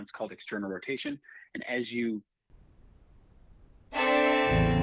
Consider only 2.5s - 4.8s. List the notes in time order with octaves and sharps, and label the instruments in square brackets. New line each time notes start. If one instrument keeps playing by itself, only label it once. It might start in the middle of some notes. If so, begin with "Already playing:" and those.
[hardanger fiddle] C4 A4 [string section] D4 E5
[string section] A1 E2 C#3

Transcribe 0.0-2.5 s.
It's called external rotation. And as you